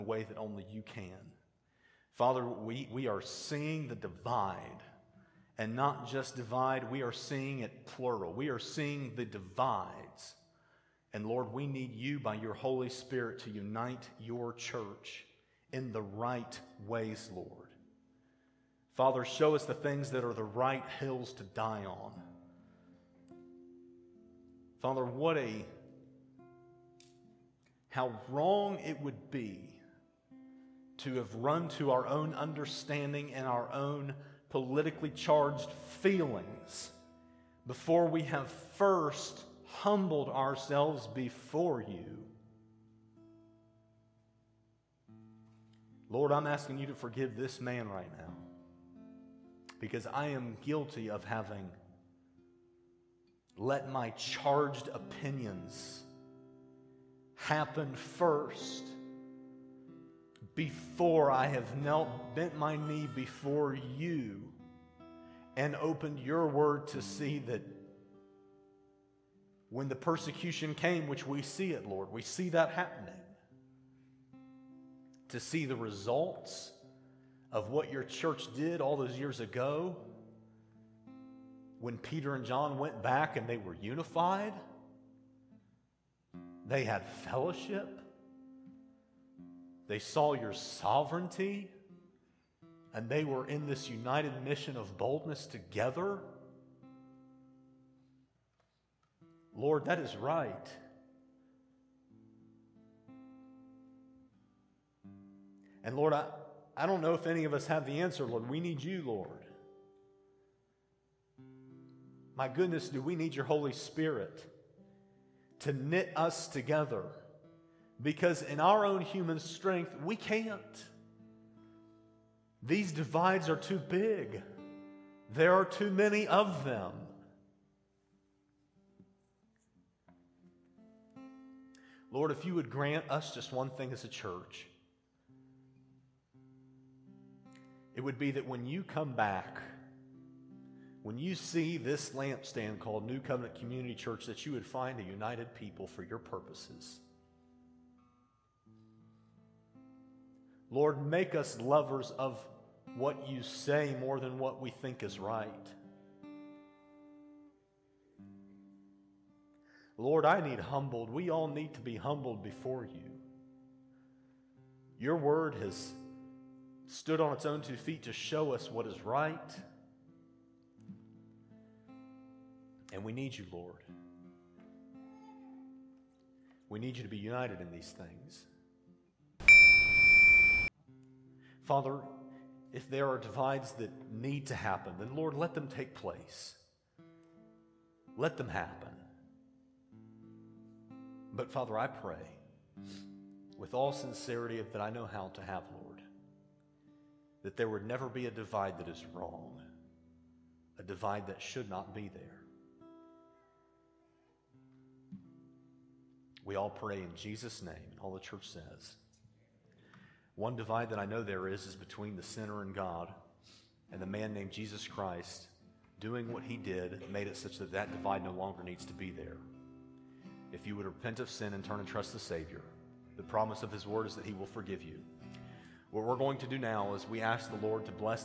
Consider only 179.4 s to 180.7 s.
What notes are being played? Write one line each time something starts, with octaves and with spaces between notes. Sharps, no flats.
D7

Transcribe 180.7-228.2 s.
Father, if there are divides that need to happen, then Lord, let them take place. Let them happen. But Father, I pray with all sincerity that I know how to have, Lord, that there would never be a divide that is wrong, a divide that should not be there. We all pray in Jesus' name, and all the church says. One divide that I know there is is between the sinner and God, and the man named Jesus Christ doing what he did made it such that that divide no longer needs to be there. If you would repent of sin and turn and trust the Savior, the promise of his word is that he will forgive you. What we're going to do now is we ask the Lord to bless